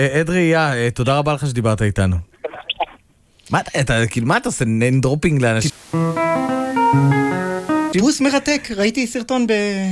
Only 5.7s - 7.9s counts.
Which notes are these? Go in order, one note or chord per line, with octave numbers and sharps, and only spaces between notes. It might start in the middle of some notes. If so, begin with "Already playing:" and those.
E3
E4
C4
C4
A#4
C#3
G#4
F#3
D#4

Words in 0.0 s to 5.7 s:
אה, עד ראייה, אה, תודה רבה לך שדיברת איתנו. מה אתה, אתה, כאילו, מה אתה עושה? name dropping לאנשים?